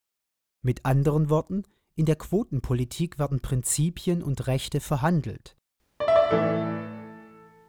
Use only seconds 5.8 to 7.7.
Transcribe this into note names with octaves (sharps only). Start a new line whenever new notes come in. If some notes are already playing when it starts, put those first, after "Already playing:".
D5
E5
D5
A2 E3 A4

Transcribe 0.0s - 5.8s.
Mit anderen Worten, in der Quotenpolitik werden Prinzipien und Rechte verhandelt.